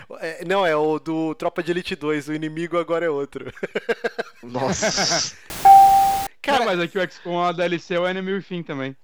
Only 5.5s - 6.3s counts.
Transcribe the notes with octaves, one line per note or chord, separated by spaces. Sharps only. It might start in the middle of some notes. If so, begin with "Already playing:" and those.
G5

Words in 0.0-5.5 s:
é, não, é o do Tropa de Elite 2, o inimigo agora é outro. Nossa.